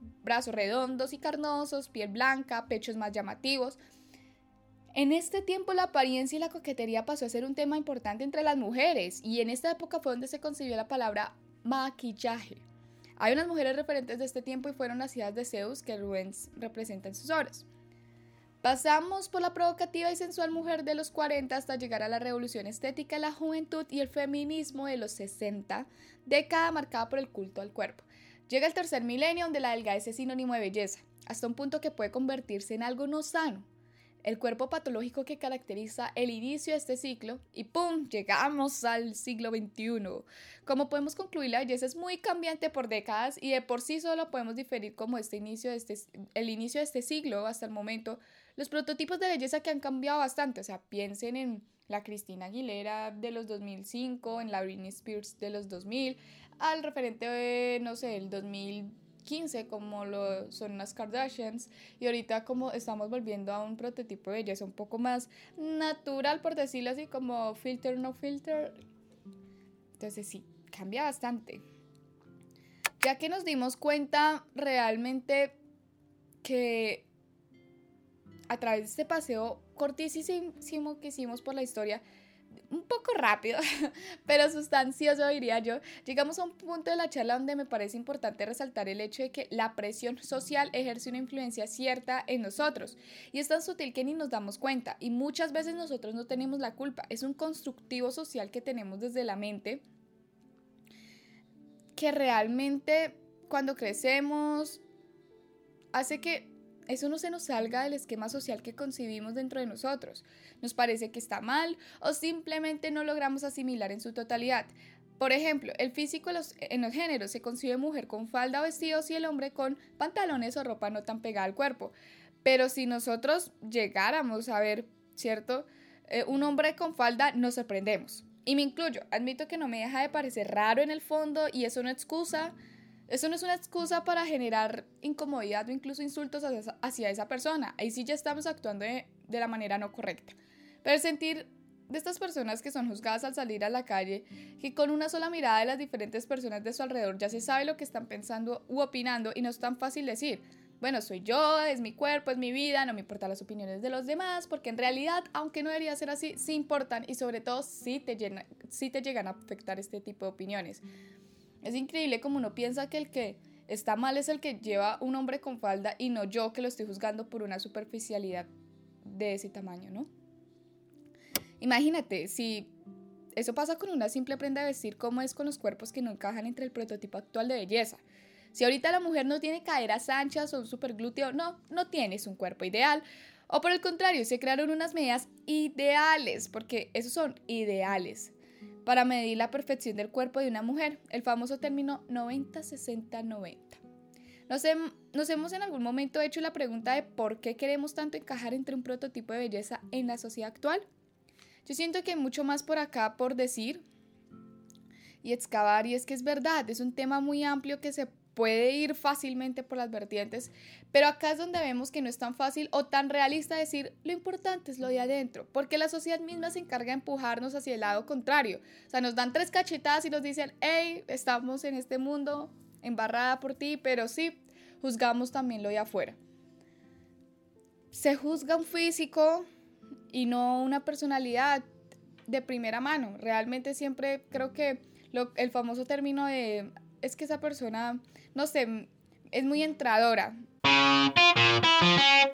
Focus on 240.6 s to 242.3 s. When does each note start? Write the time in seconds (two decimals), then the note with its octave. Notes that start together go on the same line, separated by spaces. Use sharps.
240.65 C#3
241.17 F4
241.37 A#2
241.64 E4
241.82 F3
241.98 C#4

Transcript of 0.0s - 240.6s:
brazos redondos y carnosos, piel blanca, pechos más llamativos. En este tiempo la apariencia y la coquetería pasó a ser un tema importante entre las mujeres y en esta época fue donde se concibió la palabra maquillaje. Hay unas mujeres referentes de este tiempo y fueron las de Zeus que Rubens representa en sus obras. Pasamos por la provocativa y sensual mujer de los 40 hasta llegar a la revolución estética la juventud y el feminismo de los 60, década marcada por el culto al cuerpo. Llega el tercer milenio donde la delgadez es sinónimo de belleza, hasta un punto que puede convertirse en algo no sano, el cuerpo patológico que caracteriza el inicio de este ciclo y ¡pum! llegamos al siglo XXI. Como podemos concluir, la belleza es muy cambiante por décadas y de por sí solo podemos diferir como este inicio de este, el inicio de este siglo hasta el momento, los prototipos de belleza que han cambiado bastante, o sea, piensen en la Cristina Aguilera de los 2005, en la Britney Spears de los 2000, al referente de, no sé, el 2000 15 como lo son las Kardashians y ahorita como estamos volviendo a un prototipo de belleza un poco más natural por decirlo así como filter no filter entonces sí cambia bastante. Ya que nos dimos cuenta realmente que a través de este paseo cortísimo que hicimos por la historia un poco rápido, pero sustancioso diría yo, llegamos a un punto de la charla donde me parece importante resaltar el hecho de que la presión social ejerce una influencia cierta en nosotros. Y es tan sutil que ni nos damos cuenta. Y muchas veces nosotros no tenemos la culpa, es un constructivo social que tenemos desde la mente que realmente cuando crecemos hace que eso no se nos salga del esquema social que concibimos dentro de nosotros. Nos parece que está mal o simplemente no logramos asimilar en su totalidad. Por ejemplo, el físico en los, géneros se concibe mujer con falda o vestidos y el hombre con pantalones o ropa no tan pegada al cuerpo. Pero si nosotros llegáramos a ver, ¿cierto? Eh, un hombre con falda, nos sorprendemos. Y me incluyo, admito que no me deja de parecer raro en el fondo y eso no excusa eso no es una excusa para generar incomodidad o incluso insultos hacia esa, persona. Ahí sí ya estamos actuando de, la manera no correcta. Pero el sentir de estas personas que son juzgadas al salir a la calle, que con una sola mirada de las diferentes personas de su alrededor ya se sabe lo que están pensando u opinando y no es tan fácil decir, bueno, soy yo, es mi cuerpo, es mi vida, no me importan las opiniones de los demás, porque en realidad, aunque no debería ser así, sí importan y sobre todo sí sí te llegan a afectar este tipo de opiniones. Es increíble como uno piensa que el que está mal es el que lleva un hombre con falda y no yo que lo estoy juzgando por una superficialidad de ese tamaño, ¿no? Imagínate, si eso pasa con una simple prenda de vestir, ¿cómo es con los cuerpos que no encajan entre el prototipo actual de belleza? Si ahorita la mujer no tiene caderas anchas o un superglúteo, no, no tienes un cuerpo ideal. O por el contrario, se crearon unas medidas ideales, porque esos son ideales para medir la perfección del cuerpo de una mujer, el famoso término 90-60-90. Nos, hemos en algún momento hecho la pregunta de por qué queremos tanto encajar entre un prototipo de belleza en la sociedad actual. Yo siento que hay mucho más por acá por decir y excavar y es que es verdad, es un tema muy amplio que se puede ir fácilmente por las vertientes, pero acá es donde vemos que no es tan fácil o tan realista decir lo importante es lo de adentro, porque la sociedad misma se encarga de empujarnos hacia el lado contrario. O sea, nos dan tres cachetadas y nos dicen, hey, estamos en este mundo embarrada por ti, pero sí, juzgamos también lo de afuera. Se juzga un físico y no una personalidad de primera mano. Realmente siempre creo que el famoso término de es que esa persona, no sé, es muy entradora.